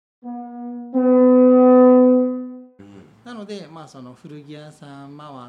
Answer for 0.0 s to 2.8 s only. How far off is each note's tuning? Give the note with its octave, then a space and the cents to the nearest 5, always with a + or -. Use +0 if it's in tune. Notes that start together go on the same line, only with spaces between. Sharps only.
B3 -45
B3 +35